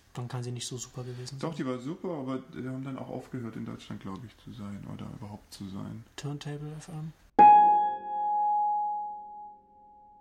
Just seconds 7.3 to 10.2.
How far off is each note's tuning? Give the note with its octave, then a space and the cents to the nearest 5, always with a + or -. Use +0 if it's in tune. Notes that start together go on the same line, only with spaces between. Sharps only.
G#5 +10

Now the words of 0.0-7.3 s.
Dann kann sie nicht so super gewesen Doch, sein. die war super, aber die haben dann auch aufgehört in Deutschland, glaube ich, zu sein oder überhaupt zu sein. Turntable FM?